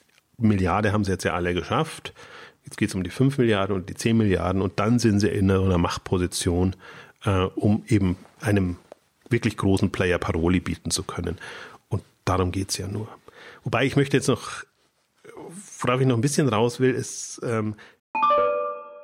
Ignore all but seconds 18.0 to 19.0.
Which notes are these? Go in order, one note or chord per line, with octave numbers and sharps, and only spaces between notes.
A5
D6
D5
B4